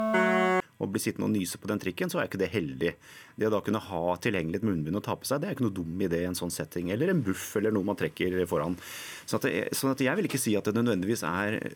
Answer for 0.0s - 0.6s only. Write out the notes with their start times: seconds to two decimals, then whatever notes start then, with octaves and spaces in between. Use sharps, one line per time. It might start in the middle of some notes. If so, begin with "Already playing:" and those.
Already playing: A3
0.14 F#3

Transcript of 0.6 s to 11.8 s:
og blir sittende og nyse på den trikken, så er ikke det heldig. Det å da kunne ha tilgjengelig et munnbind å ta på seg, det er ikke noe dum idé i en sånn setting. Eller en buff eller noe man trekker foran. Så, at det, sånn at jeg vil ikke si at det nødvendigvis er,